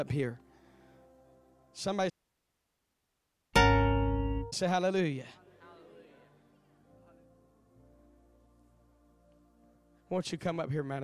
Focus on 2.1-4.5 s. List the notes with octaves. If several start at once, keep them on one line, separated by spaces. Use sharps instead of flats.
G#1 C#2 C#4 A#4 F#5 A5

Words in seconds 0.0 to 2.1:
up here. Somebody